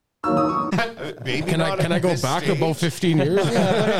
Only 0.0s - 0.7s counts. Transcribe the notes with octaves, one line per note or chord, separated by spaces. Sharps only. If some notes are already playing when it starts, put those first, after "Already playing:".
D#3 F#3 A#3 D#4 F#4 E6
D#6
C#6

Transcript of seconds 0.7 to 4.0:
Maybe Can I can I go back stage. about 15 years?